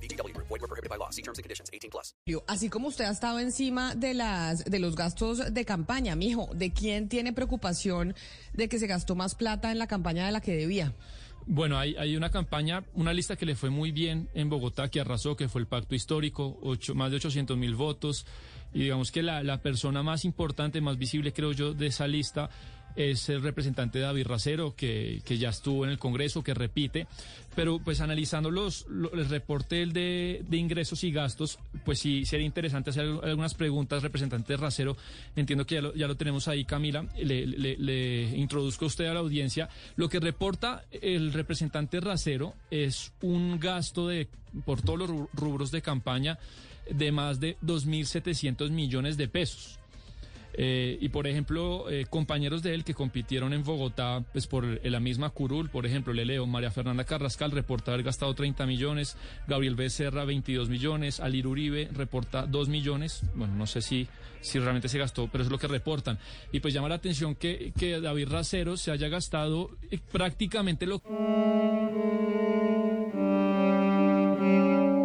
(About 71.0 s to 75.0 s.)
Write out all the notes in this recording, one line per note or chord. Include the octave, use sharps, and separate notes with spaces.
G#3 A3
G#3 A3
A3
G3 D4
C#4
D4
G3 C#4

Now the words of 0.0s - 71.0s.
BGW. Void were prohibited by law. See terms and conditions. 18 plus. Así como usted ha estado encima de las de los gastos de campaña, mijo, ¿de quién tiene preocupación de que se gastó más plata en la campaña de la que debía? Bueno, hay, hay una campaña, una lista que le fue muy bien en Bogotá, que arrasó, que fue el Pacto Histórico, ocho, más de 800 mil votos. Y digamos que la, la persona más importante, más visible, creo yo, de esa lista es el representante David Racero, que, que ya estuvo en el Congreso, que repite. Pero pues analizando los, lo- el reporte de, de ingresos y gastos, pues sí sería interesante hacer algunas preguntas, representante Racero. Entiendo que ya lo, ya lo tenemos ahí, Camila. Le, le, le introduzco a usted a la audiencia. Lo que reporta el representante Racero es un gasto de, por todos los ru- rubros de campaña, de más de 2.700 millones de pesos. Eh, y por ejemplo, eh, compañeros de él que compitieron en Bogotá, pues por la misma curul, por ejemplo, le leo, María Fernanda Carrascal reporta haber gastado 30 millones, Gabriel Becerra 22 millones, Alir Uribe reporta 2 millones, bueno, no sé si, si realmente se gastó, pero es lo que reportan. Y pues llama la atención que, que David Racero se haya gastado eh, prácticamente lo